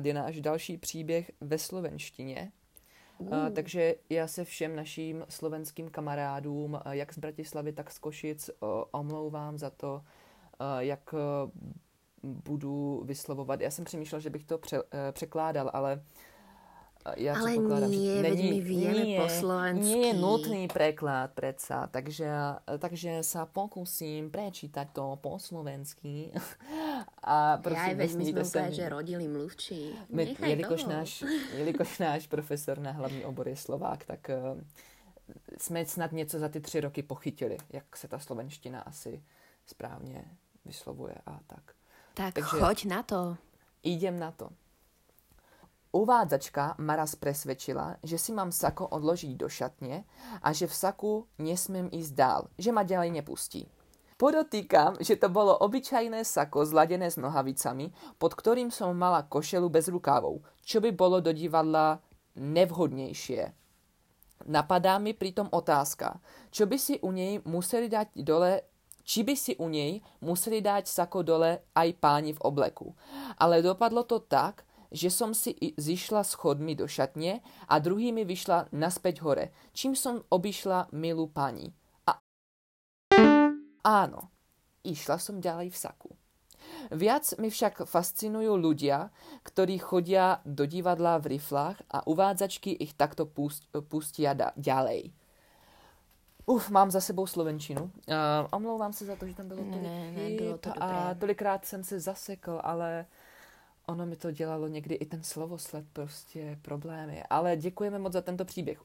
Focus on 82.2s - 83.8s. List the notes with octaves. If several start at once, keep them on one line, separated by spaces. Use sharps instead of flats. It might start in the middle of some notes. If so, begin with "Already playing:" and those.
G4
A3
D4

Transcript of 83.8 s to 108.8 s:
áno, išla som ďalej v saku. Viac mi však fascinujú ľudia, ktorí chodia do divadla v riflách a uvádzačky ich takto pust, pustia da, ďalej. Uf, mám za sebou slovenčinu. Uh, omlouvám se za to, že tam bylo tolik ne, ne, bylo to dobré. a tolikrát jsem se zasekl, ale ono mi to dělalo někdy i ten slovosled prostě problémy. Ale děkujeme moc za tento příběh.